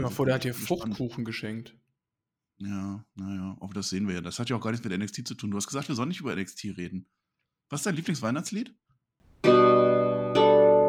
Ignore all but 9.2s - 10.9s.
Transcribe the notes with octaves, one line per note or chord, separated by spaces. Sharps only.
B2 G3 D4 G4
G3 D4 A4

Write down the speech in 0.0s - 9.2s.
Stell dir mal vor, der hat dir Fruchtkuchen geschenkt. Ja, naja, aber das sehen wir ja. Das hat ja auch gar nichts mit NXT zu tun. Du hast gesagt, wir sollen nicht über NXT reden. Was ist dein Lieblingsweihnachtslied?